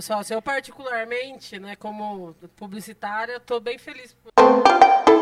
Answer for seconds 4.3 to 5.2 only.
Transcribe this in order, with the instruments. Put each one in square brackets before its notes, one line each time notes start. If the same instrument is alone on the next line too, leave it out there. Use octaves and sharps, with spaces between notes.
[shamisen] A3 B3 C4
F4 G4
G5
E4 A4